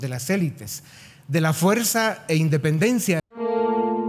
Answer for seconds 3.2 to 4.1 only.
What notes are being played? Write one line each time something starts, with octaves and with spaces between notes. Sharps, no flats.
A3 A#3
A#2
A#2